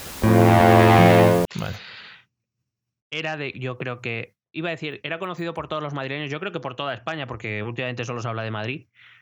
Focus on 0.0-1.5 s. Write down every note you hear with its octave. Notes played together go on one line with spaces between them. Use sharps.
F2 A2
A2
F3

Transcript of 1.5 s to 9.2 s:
vale. Era de, yo creo que, iba a decir, era conocido por todos los madrileños, yo creo que por toda España, porque últimamente solo se habla de Madrid.